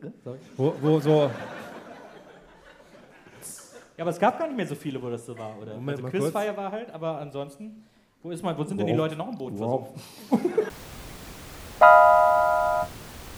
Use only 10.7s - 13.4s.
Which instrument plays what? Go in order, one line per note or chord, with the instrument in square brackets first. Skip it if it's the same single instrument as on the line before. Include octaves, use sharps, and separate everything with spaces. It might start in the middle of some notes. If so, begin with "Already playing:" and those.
[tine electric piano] D#5 F5 G#5 B5 D#6 F6